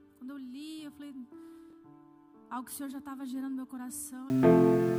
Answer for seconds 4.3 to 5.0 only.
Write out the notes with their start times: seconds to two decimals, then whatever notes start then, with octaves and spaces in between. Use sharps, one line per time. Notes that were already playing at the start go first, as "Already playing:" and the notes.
Already playing: C3
4.43 F3 A3